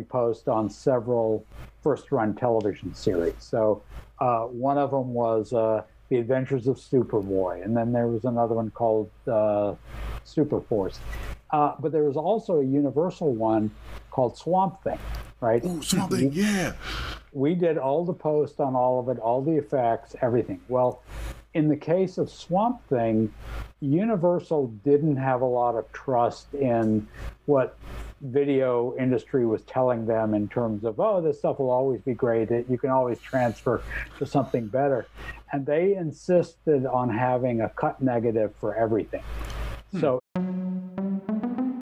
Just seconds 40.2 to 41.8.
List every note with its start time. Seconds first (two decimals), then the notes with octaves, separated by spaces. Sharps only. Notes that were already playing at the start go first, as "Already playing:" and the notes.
40.36 F#3
40.98 G3
41.29 A3
41.43 B3
41.58 C4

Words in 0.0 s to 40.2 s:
post on several first run television series. So uh, one of them was uh, The Adventures of Superboy, and then there was another one called uh, Super Force. Uh, but there was also a Universal one called Swamp Thing, right? Oh, Swamp Thing, yeah. We did all the post on all of it, all the effects, everything. Well, in the case of Swamp Thing, Universal didn't have a lot of trust in what video industry was telling them in terms of, oh, this stuff will always be great. You can always transfer to something better. And they insisted on having a cut negative for everything. Hmm. So